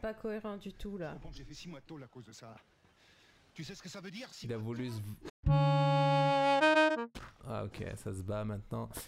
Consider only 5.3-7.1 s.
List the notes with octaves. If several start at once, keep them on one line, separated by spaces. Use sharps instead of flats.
D3 C#4
D#4
D#4
D#4
A#3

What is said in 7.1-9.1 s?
Ah ok, ça se bat maintenant.